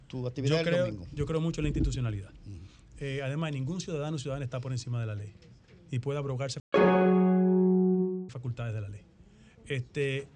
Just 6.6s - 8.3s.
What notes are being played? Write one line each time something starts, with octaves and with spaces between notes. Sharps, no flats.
F#3 G#4 C#5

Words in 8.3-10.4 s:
facultades de la ley. Este,